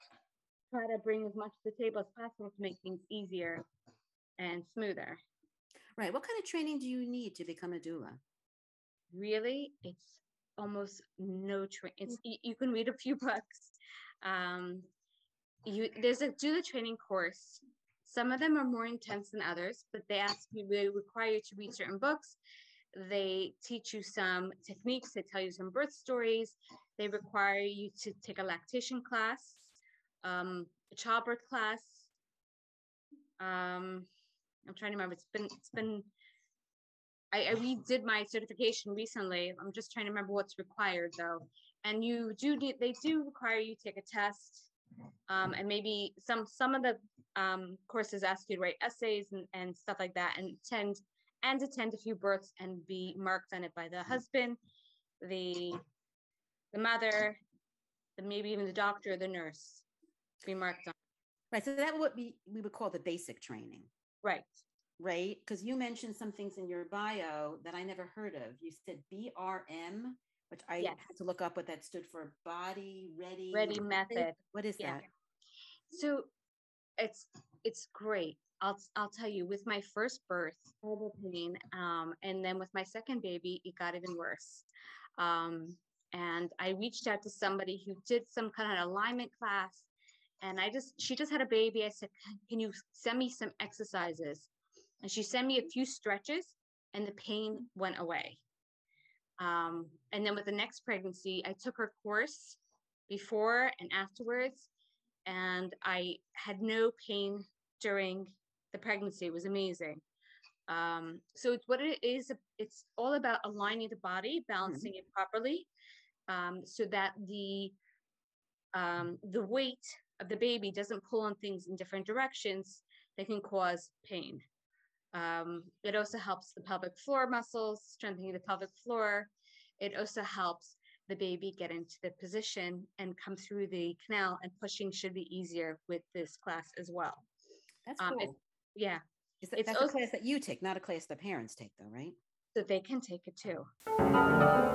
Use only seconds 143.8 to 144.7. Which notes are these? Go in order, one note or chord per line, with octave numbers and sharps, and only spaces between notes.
A4
C#2 F#2 C3 F#3 C#4
A#4 F#5 A5 B5 D#6 F6
F2 D3 A3
D5 F#5 G5 D#6 E6
B3 C4 G#4